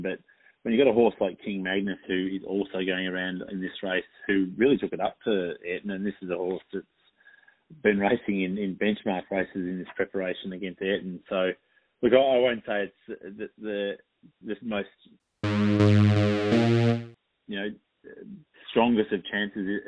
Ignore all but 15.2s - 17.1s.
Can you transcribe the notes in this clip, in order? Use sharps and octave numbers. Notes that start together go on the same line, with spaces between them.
G#2
G#2
G#2
A#2